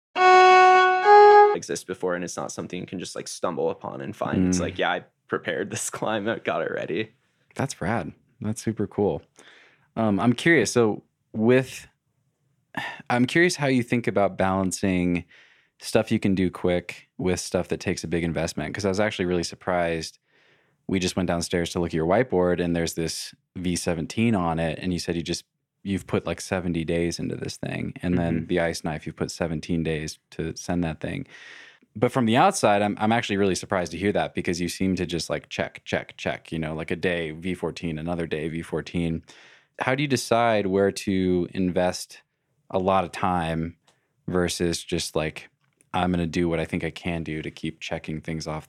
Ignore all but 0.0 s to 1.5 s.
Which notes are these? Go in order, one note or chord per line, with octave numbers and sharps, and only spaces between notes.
F#4
G#4